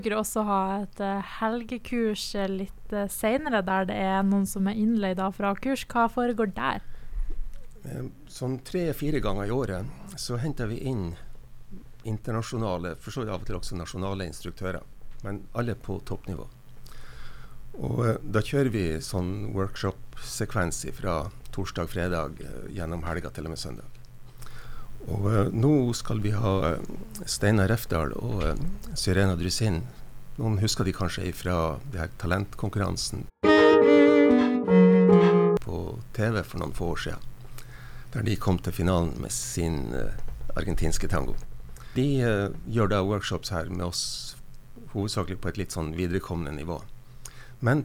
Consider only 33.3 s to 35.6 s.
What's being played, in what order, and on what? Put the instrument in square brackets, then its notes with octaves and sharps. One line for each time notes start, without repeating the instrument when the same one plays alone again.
[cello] D#4 [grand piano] G#4
[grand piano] A#4
G#4
[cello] D4
B3
[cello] F#3 [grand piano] A#4
[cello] F3 [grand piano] G#4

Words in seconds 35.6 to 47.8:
på TV for noen få år siden. Der de kom til finalen med sin argentinske tango. De gjør da workshops her med oss hovedsakelig på et litt sånn viderekommende nivå. Men